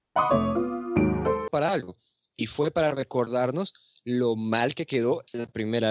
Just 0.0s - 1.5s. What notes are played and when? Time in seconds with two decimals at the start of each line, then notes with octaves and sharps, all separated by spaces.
0.16 D#5 F#5 B5 C6 D6 D#6
0.30 F1 A3 C#5 C#6
0.55 B3 F4
0.96 D#2 G#2 F#3 D7
1.25 A4 C5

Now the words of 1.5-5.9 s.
para algo. Y fue para recordarnos lo mal que quedó la primera